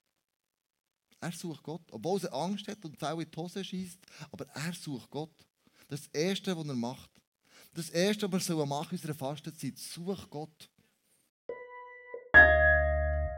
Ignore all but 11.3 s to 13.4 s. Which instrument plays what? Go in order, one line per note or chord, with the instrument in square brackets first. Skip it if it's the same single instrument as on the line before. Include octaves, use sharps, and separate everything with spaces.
[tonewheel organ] B4
[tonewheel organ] D2 [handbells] D#5 F5 [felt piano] G#6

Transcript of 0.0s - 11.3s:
Er sucht Gott, obwohl er Angst hat und auch in die Hose schießt, aber er sucht Gott. Das ist das Erste, was er macht. Das Erste, was wir machen in unserer Fastenzeit, such Gott.